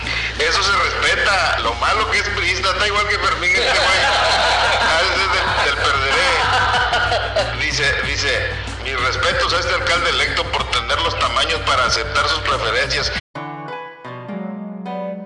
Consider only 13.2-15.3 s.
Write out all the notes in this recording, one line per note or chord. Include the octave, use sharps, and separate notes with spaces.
D3 E3 C#5
B4 G#5
B2 F3 G3
F#3 G#3 A#3
G3 B3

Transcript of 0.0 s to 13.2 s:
Eso se respeta, lo malo que es priista, está igual que Fermín este güey. Ah, ese es del, del perderé. Dice, dice, mis respetos a este alcalde electo por tener los tamaños para aceptar sus preferencias.